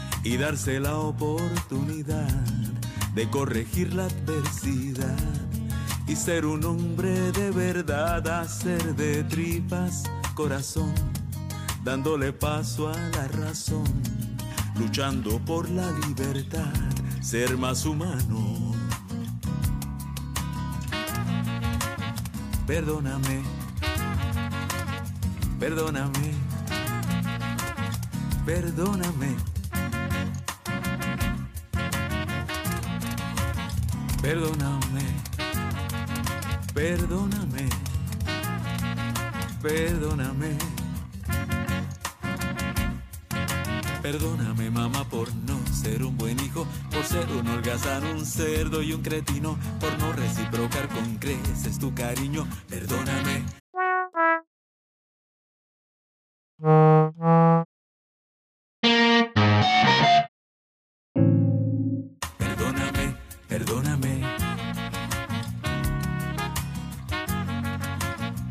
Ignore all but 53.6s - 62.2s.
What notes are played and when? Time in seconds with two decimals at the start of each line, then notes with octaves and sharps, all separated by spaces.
53.75 F#4
54.16 E4
56.62 D#3
57.17 E3
58.84 A#3
59.36 G#2
59.61 A2 F#5
59.84 C2 A#4
59.99 D2 F5
61.16 A2 D3 E3 C4 C#4